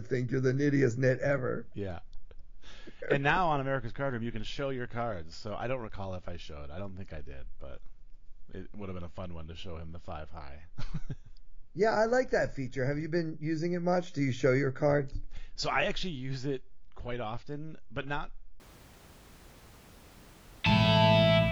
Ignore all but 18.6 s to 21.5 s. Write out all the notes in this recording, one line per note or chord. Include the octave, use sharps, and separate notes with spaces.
A1 B2 G#3 E4 A5